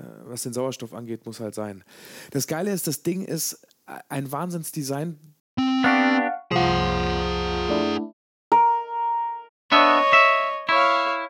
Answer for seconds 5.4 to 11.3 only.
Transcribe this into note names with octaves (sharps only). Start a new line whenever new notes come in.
C4
B3 D4 G4 F5 F#5 C#6
C2 F3 F4 G#4 F#5
A3 D4 E4
A#4
B3 D4 C#5 D#5 E5
E5
E4 C#5 F5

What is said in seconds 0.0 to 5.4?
was den Sauerstoff angeht, muss halt sein. Das Geile ist, das Ding ist ein Wahnsinnsdesign.